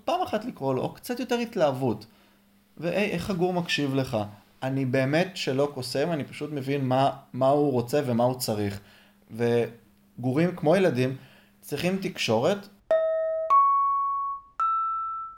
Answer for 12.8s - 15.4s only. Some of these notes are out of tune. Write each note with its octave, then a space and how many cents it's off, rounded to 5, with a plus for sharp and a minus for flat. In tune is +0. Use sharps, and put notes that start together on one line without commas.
E5 -45
C#6 +5
E6 +10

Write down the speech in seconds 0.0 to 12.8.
פעם אחת לקרוא לו, או קצת יותר התלהבות. והי, איך הגור מקשיב לך? אני באמת שלא קוסם, אני פשוט מבין מה, מה הוא רוצה ומה הוא צריך. וגורים, כמו ילדים, צריכים תקשורת,